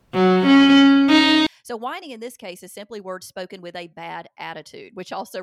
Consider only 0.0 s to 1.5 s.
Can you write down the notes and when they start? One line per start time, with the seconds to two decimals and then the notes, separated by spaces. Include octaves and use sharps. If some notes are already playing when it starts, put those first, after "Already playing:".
0.14 F#3
0.46 C#4
1.09 D#4